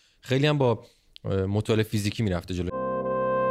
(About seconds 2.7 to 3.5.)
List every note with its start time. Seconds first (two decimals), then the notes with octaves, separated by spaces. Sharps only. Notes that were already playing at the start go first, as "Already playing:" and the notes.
Already playing: C2 C3 G3 A#3 C5
3.03 C5